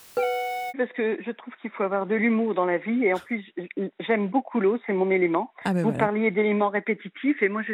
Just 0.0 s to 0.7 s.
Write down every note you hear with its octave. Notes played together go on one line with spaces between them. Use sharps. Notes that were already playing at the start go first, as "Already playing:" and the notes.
B4 G5
F#5